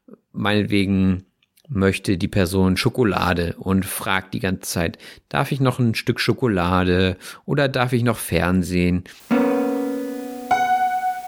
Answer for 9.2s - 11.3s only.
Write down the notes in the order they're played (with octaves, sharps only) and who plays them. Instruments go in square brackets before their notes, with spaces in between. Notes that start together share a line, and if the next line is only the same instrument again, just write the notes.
[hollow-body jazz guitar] A#3 B3 C#4
[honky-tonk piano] F#5